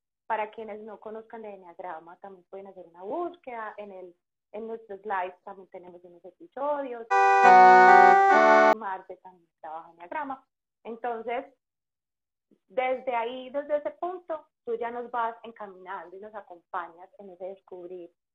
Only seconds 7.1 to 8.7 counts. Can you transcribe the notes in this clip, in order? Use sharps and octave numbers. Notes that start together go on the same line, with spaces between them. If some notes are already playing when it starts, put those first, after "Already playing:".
Already playing: G4 B4
F#3 B3 F#4
G4
A3 D4 F#4